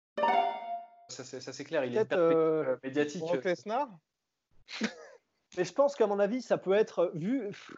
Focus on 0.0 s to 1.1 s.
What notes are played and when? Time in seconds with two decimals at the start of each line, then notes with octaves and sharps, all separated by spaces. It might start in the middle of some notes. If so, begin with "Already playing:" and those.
0.17 D5
0.23 A#5
0.28 F#5
0.33 F5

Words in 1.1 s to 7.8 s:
Ça, c'est clair. Il est une médiatique. Mais je pense qu'à mon avis, ça peut être, vu,